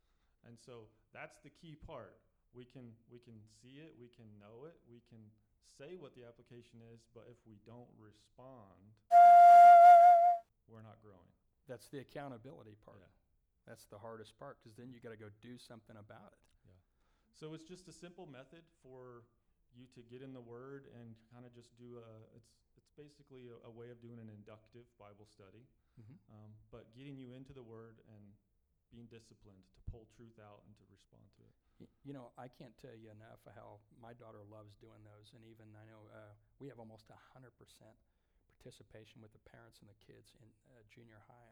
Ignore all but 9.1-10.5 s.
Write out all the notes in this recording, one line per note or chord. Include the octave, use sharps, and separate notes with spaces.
F5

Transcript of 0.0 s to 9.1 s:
And so that's the key part. We can we can see it, we can know it, we can say what the application is, but if we don't respond,